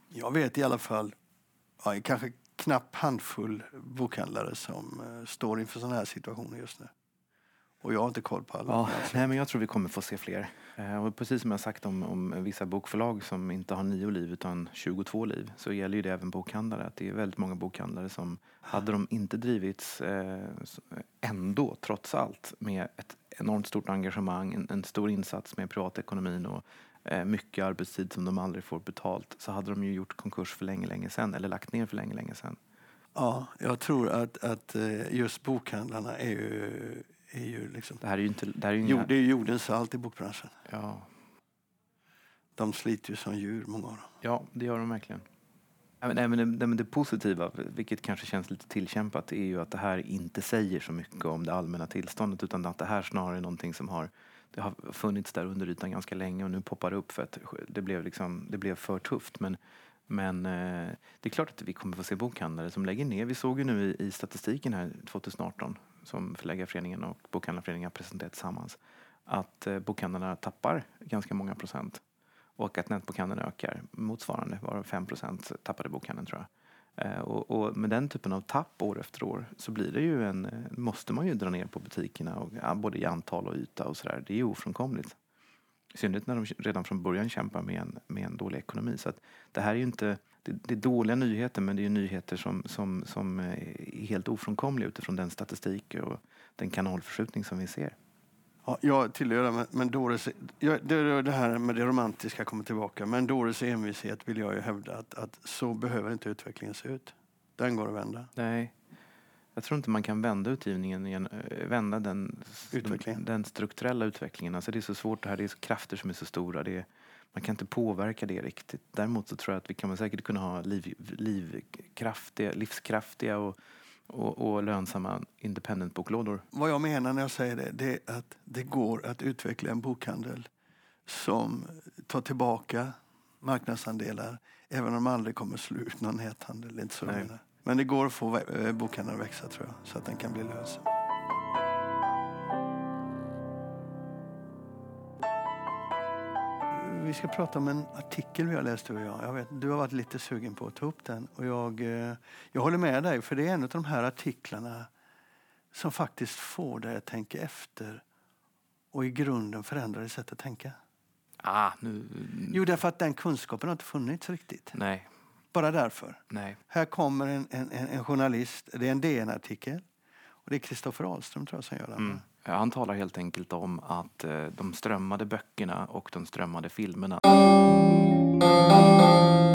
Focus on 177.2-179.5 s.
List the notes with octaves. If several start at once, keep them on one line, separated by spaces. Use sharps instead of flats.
G3 C#4
F4
E3
F4
C#4
F4
F3
E3
G3
F4
E3 F3
E3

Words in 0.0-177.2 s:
Jag vet i alla fall, ja, kanske knapp handfull bokhandlare som uh, står inför sådana här situationer just nu. Och jag har inte koll på alla. Ja, nej, men jag tror vi kommer få se fler. Eh, och precis som jag sagt om, om vissa bokförlag som inte har nio liv utan 22 liv så gäller ju det även bokhandlare. Att det är väldigt många bokhandlare som, hade de inte drivits eh, ändå, trots allt, med ett enormt stort engagemang, en, en stor insats med privatekonomin och eh, mycket arbetstid som de aldrig får betalt, så hade de ju gjort konkurs för länge, länge sedan, eller lagt ner för länge, länge sedan. Ja, jag tror att, att just bokhandlarna är ju är ju liksom... Det här är ju inte... Det, här är inga... det är jordens salt i bokbranschen. Ja. De sliter ju som djur, många av dem. Ja, det gör de verkligen. Nej, men det, det, positiva, vilket kanske känns lite tillkämpat, är ju att det här inte säger så mycket om det allmänna tillståndet utan att det här snarare är någonting som har, det har funnits där under ytan ganska länge och nu poppar det upp för att det blev, liksom, det blev för tufft. Men, men eh, det är klart att vi kommer få se bokhandlare som lägger ner. Vi såg ju nu i, i statistiken här 2018 som Förläggarföreningen och Bokhandlarföreningen har presenterat tillsammans att eh, bokhandlarna tappar ganska många procent och att nätbokhandeln ökar motsvarande, var 5 procent tappade bokhandeln tror jag. Eh, och, och, med den typen av tapp år efter år så blir det ju en, eh, måste man ju dra ner på butikerna och, ja, både i antal och yta och sådär. Det är ju ofrånkomligt. I synnerhet när de redan från början kämpar med en, med en dålig ekonomi. Så att det här är ju inte det, det, är dåliga nyheter men det är nyheter som, som, som är helt ofrånkomliga utifrån den statistik och den kanalförskjutning som vi ser. Ja, jag tillhör det, men Doris, ja, det, det här med det romantiska kommer tillbaka. Men Doris envishet vill jag ju hävda att, att så behöver inte utvecklingen se ut. Den går att vända. Nej, jag tror inte man kan vända utgivningen, igen, eh, vända den, den strukturella utvecklingen. Alltså det är så svårt det här, det är krafter som är så stora. Det är, man kan inte påverka det riktigt. Däremot så tror jag att vi kan säkert kunna ha liv, livkraftiga, livskraftiga och, och, och lönsamma independent-boklådor. Vad jag menar när jag säger det, det är att det går att utveckla en bokhandel som tar tillbaka marknadsandelar även om de aldrig kommer slå ut någon näthandel. Det inte så Men det går att få eh, bokhandeln att växa tror jag, så att den kan bli lönsam. Vi ska prata om en artikel vi har läst du och jag. jag vet, du har varit lite sugen på att ta upp den. Och jag, eh, jag håller med dig, för det är en av de här artiklarna som faktiskt får dig att tänka efter och i grunden förändra ditt sätt att tänka? Ah, nu... Jo, därför att den kunskapen har inte funnits riktigt. Nej. Bara därför. Nej. Här kommer en, en, en journalist, det är en DN-artikel. Och det är Kristoffer Ahlström tror jag som gör den. Mm. Eh, han talar helt enkelt om att eh, de strömmade böckerna och de strömmade filmerna,